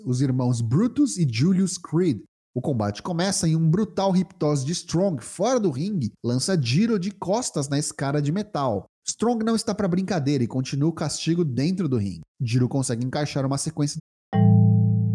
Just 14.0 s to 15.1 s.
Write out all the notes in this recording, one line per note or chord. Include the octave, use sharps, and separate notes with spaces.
A2 E3 G3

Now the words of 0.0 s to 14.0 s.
os irmãos Brutus e Julius Creed, o combate começa em um brutal hiptose de Strong fora do ringue, lança Giro de costas na escada de metal. Strong não está para brincadeira e continua o castigo dentro do ringue. Giro consegue encaixar uma sequência